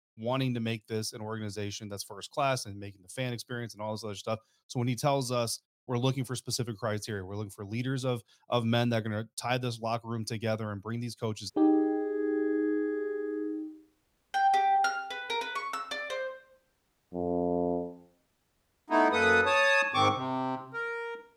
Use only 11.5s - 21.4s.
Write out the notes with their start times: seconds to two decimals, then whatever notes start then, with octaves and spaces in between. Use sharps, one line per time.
11.56 D#4 G4 G#4
14.34 G5
14.54 G4
14.84 F6
15.10 B4
15.30 A#4
15.41 B4
15.55 C#6
15.73 E6
15.91 D5
16.10 C5
17.14 F2
18.90 A3 B3 D#4 E4
19.12 F#2 A#3 A4 B4 D#6
19.46 C#5 A5 D#6
19.94 G#2 D#3 C4 C#6 D6
20.15 C3
20.73 A#4